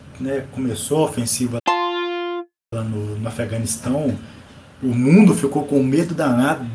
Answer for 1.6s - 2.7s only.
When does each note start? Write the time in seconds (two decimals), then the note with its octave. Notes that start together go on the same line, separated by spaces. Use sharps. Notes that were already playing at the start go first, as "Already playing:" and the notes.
1.67 F4 A5 C6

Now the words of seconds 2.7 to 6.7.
lá no, no Afeganistão, o mundo ficou com medo danado